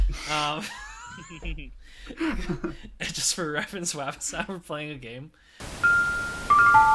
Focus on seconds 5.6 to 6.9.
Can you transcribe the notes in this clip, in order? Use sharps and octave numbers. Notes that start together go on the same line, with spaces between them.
F6
D6
F6
D6
A5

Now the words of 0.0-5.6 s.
Um, just for reference, Wabbits and I were playing a game,